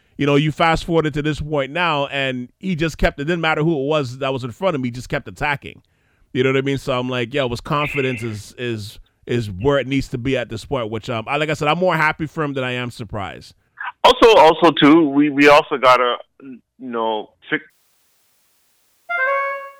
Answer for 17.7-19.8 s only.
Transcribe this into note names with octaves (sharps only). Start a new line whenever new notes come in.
F5
C5
C#5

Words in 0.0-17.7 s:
you know, you fast forwarded to this point now, and he just kept. It didn't matter who it was that was in front of him. He just kept attacking. You know what I mean? So I'm like, yo, his confidence is is is where it needs to be at this point. Which um, I like I said, I'm more happy for him than I am surprised. also also too, we we also gotta you know